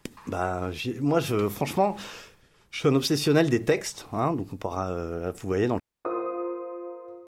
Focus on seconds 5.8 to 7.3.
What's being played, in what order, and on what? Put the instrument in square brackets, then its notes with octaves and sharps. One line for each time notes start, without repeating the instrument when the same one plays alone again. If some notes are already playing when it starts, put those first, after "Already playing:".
[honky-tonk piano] F4 A#4 C5 D#6